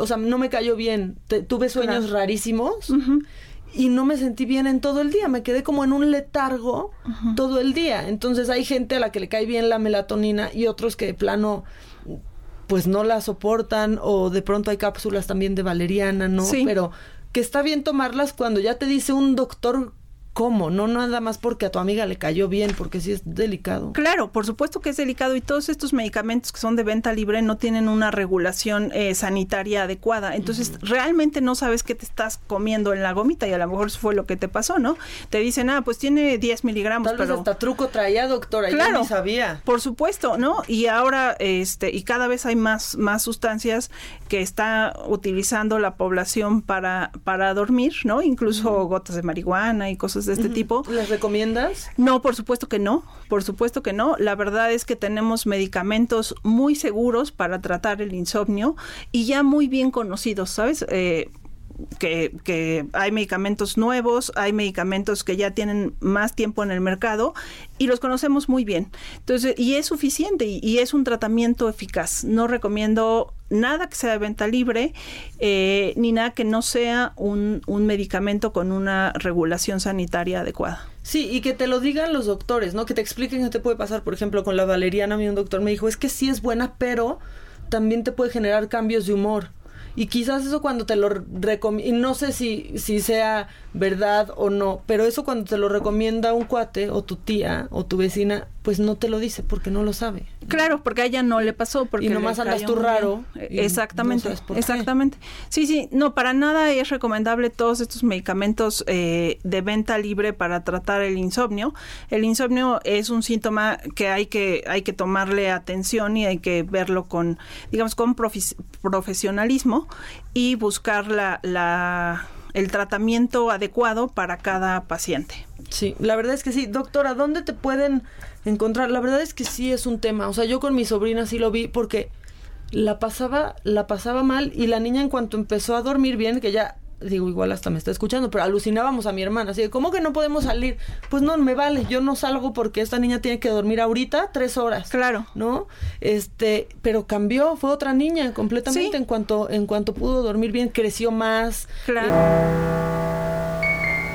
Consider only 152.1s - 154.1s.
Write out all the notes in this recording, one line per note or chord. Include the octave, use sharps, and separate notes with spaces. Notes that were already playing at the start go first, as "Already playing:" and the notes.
Already playing: C2 C3 E3
C#7
C7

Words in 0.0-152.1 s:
O sea, no me cayó bien. Te, tuve sueños claro. rarísimos. Uh -huh. Y no me sentí bien en todo el día. Me quedé como en un letargo uh -huh. todo el día. Entonces hay gente a la que le cae bien la melatonina y otros que de plano pues no la soportan o de pronto hay cápsulas también de valeriana, ¿no? Sí. Pero que está bien tomarlas cuando ya te dice un doctor cómo, no nada más porque a tu amiga le cayó bien, porque sí es delicado. Claro, por supuesto que es delicado y todos estos medicamentos que son de venta libre no tienen una regulación eh, sanitaria adecuada. Entonces, uh -huh. realmente no sabes qué te estás comiendo en la gomita y a lo mejor eso fue lo que te pasó, ¿no? Te dicen, ah, pues tiene 10 miligramos, Tal pero... Vez hasta truco traía, doctora, claro, yo ni sabía. Por supuesto, ¿no? Y ahora, este, y cada vez hay más, más sustancias que está utilizando la población para, para dormir, ¿no? Incluso uh -huh. gotas de marihuana y cosas de este uh -huh. tipo. ¿Les recomiendas? No, por supuesto que no, por supuesto que no. La verdad es que tenemos medicamentos muy seguros para tratar el insomnio y ya muy bien conocidos, ¿sabes? Eh, que, que, hay medicamentos nuevos, hay medicamentos que ya tienen más tiempo en el mercado y los conocemos muy bien. Entonces, y es suficiente y, es un tratamiento eficaz. No recomiendo nada que sea de venta libre, eh, ni nada que no sea un, un, medicamento con una regulación sanitaria adecuada. Sí, y que te lo digan los doctores, ¿no? Que te expliquen qué te puede pasar. Por ejemplo, con la valeriana, a mí un doctor me dijo, es que sí es buena, pero también te puede generar cambios de humor. Y quizás eso cuando te lo recomienda, y no sé si, si sea verdad o no, pero eso cuando te lo recomienda un cuate o tu tía o tu vecina, pues no te lo dice porque no lo sabe. Claro, porque a ella no le pasó. Porque y nomás andas tú raro. Exactamente, no exactamente. Qué. Sí, sí, no, para nada es recomendable todos estos medicamentos eh, de venta libre para tratar el insomnio. El insomnio es un síntoma que hay que, hay que tomarle atención y hay que verlo con, digamos, con profes profesionalismo y buscar la, la el tratamiento adecuado para cada paciente. Sí, la verdad es que sí. Doctora, ¿dónde te pueden encontrar? La verdad es que sí es un tema. O sea, yo con mi sobrina sí lo vi porque la pasaba, la pasaba mal y la niña en cuanto empezó a dormir bien, que ya digo, igual hasta me está escuchando, pero alucinábamos a mi hermana, así de, ¿cómo que no podemos salir? Pues no, me vale, yo no salgo porque esta niña tiene que dormir ahorita tres horas. Claro. ¿No? Este, pero cambió, fue otra niña completamente sí. en cuanto, en cuanto pudo dormir bien, creció más, claro.